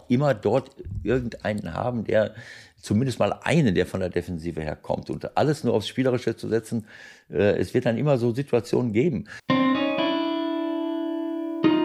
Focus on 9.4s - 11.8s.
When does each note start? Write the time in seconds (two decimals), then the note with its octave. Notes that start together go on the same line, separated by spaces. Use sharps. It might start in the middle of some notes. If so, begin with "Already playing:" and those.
9.50 C4 D4
9.75 C#4 D#4
9.98 D4 E4
11.64 D#4 F4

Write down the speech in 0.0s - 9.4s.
immer dort irgendeinen haben, der zumindest mal einen, der von der Defensive herkommt. Und alles nur aufs Spielerische zu setzen, äh, es wird dann immer so Situationen geben.